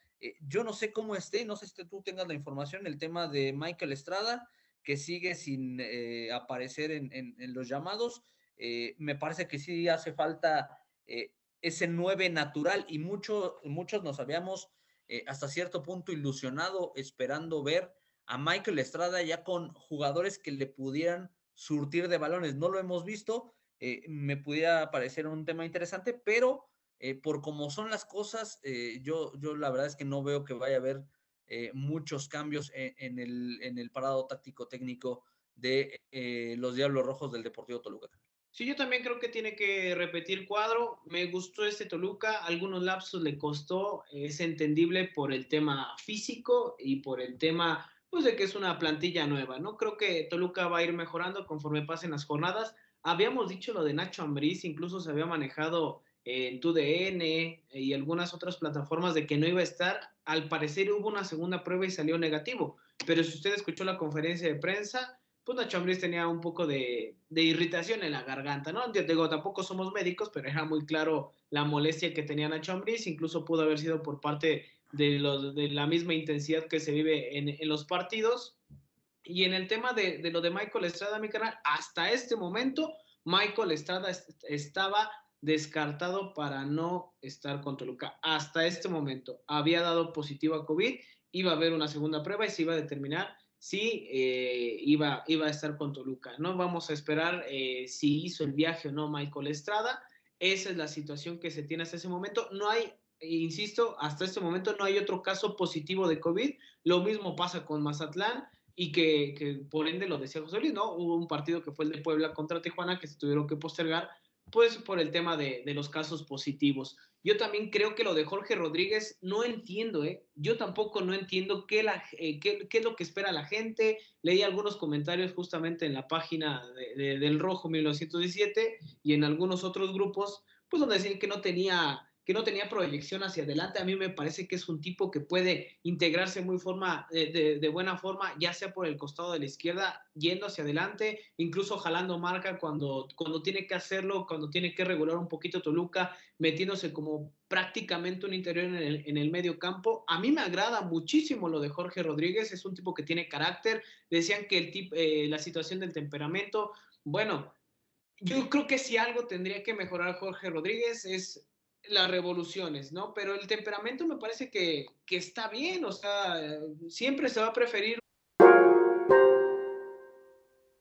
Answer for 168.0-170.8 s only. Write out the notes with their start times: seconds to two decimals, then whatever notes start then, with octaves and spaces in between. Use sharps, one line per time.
168.40 F4 F#4 G#4 A#4 C#5 F5
169.09 G4 C5 A#5